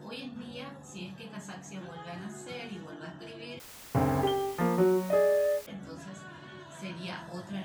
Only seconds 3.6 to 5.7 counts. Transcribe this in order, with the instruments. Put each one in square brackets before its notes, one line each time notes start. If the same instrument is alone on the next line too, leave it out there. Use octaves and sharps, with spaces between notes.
[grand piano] F#1 D2 C4
G4 G7
F3 A#3
[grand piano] F#3 [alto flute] F#4
[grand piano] G#4 D#5 [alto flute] D5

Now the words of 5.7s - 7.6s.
entonces sería otra